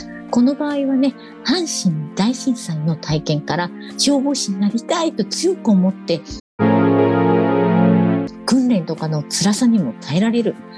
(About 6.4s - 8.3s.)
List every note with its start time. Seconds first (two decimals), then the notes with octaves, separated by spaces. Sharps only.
6.59 A2 F3 A3 C#4 G#4 A#4
6.98 G#4 A#4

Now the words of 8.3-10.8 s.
訓練とかの辛さにも耐えられる。